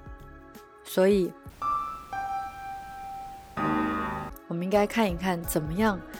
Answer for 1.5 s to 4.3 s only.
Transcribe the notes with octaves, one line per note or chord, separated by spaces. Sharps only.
D6 E6
G5
G#1 D#2 D#6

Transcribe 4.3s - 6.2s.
我们应该看一看怎么样